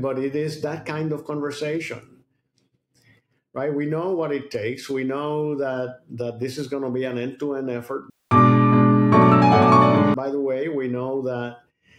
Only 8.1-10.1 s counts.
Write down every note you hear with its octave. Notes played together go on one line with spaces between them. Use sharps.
B2 G#3 D4 D6
B2 G#3 D4
B2 F#3 A3 D4 C#6
D6
E6
G#5
B2 F#3 A3 D4 F#5
D6
C#6
D5
D3 G#3 D4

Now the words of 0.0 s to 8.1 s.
but it is that kind of conversation right? We know what it takes. We know that that this is going to be an end-to-end effort.